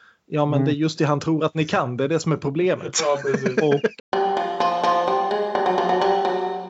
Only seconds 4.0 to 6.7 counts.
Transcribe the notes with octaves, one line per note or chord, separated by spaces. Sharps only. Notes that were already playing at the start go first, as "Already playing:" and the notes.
G3
F3
F3
F3
G3
G#3
G3
F#3
F3
F#3
G3
F#3